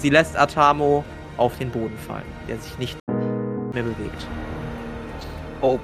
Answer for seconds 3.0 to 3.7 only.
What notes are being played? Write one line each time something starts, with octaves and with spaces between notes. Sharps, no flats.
B2 G#3 B3 D#4 A#4
B2 B3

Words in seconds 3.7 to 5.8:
mehr bewegt. Oh